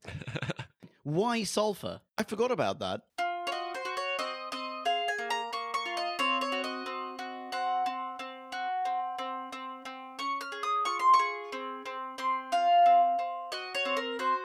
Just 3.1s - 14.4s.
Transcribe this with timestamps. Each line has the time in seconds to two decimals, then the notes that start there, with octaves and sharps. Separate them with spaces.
3.18 F4
3.47 C#5
3.52 F#4 D#5
3.74 C5
3.85 F#4
3.97 C#5
4.19 C4 D#5
4.52 C4 D#5
4.85 G#4 F5
5.08 G#5
5.18 A#3
5.30 A#5
5.53 A#3 C#6
5.74 C#6
5.86 F4
5.97 D#5
6.19 C4 C#5
6.41 C#5
6.52 F#4
6.64 D#5
6.86 C4
7.19 F#4
7.52 C4 F#5
7.86 C4
8.19 C4
8.52 F#4
8.85 C4
9.19 C4
9.52 C4
9.85 C4
10.19 C#4 C#6
10.41 F6
10.52 G#4
10.63 D#6
10.85 F4 C#6
10.99 C6
11.14 C#6
11.19 G#4
11.52 C4
11.86 C4
12.18 C4 C6
12.52 F4 F5
12.86 C4
13.19 C4
13.52 F#4 D#5
13.75 C#5
13.85 C4
13.97 A#4
14.19 F#4 C5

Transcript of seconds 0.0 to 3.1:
Why sulfur? I forgot about that.